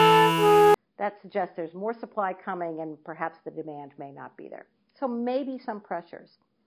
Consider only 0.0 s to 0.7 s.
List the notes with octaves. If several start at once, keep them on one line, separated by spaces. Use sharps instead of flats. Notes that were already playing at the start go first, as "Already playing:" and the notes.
Already playing: E3 A4
G#4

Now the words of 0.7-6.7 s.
that suggests there's more supply coming and perhaps the demand may not be there. So maybe some pressures.